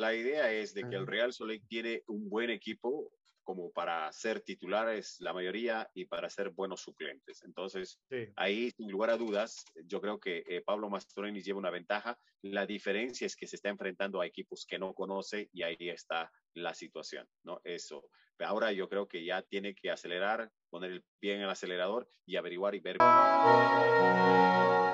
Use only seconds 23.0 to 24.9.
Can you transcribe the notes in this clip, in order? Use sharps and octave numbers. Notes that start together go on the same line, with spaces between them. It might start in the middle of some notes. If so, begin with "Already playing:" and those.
Already playing: B2 E4
C#4
B2 A#4
B2
F#3
C#4
B2